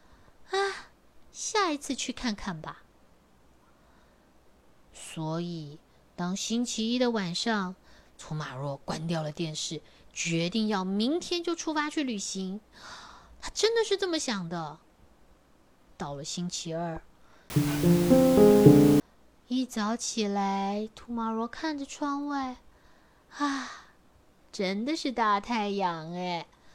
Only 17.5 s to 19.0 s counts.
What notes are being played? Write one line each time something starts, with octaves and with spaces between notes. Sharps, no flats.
D3
F3
C4
G#3
D3